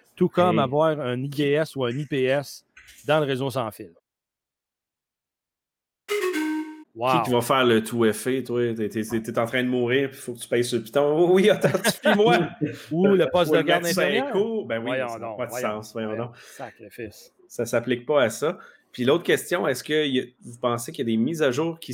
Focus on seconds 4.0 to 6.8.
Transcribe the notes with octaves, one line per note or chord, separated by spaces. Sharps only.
G#4
F#4
D#4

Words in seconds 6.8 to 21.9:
Qui, va faire le tout effet, toi? T'es, es, en train de mourir, il faut que tu payes le piton. Oh oui, authentifie-moi! ou le poste de garde inférieur. Ben oui, ça n'a pas de sens. Voyons donc. Sacrifice. Ça ne s'applique pas à ça. Puis l'autre question, est-ce que vous pensez qu'il y a des mises à jour qui